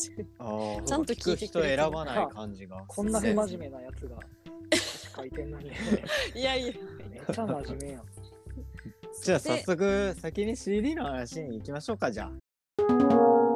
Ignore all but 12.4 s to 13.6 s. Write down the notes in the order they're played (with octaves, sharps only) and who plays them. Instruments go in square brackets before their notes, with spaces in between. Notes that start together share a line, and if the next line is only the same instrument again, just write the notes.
[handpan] G#4
B3
C#4
A#3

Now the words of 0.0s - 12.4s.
ああ。ちゃんと聞いて聞くれてる選ばない感じが。こんな不ね真面目なやつが書いてんのに、いやいやめっちゃ真面目やん。じゃあ早速先に CD の話に行きましょうかじゃあ。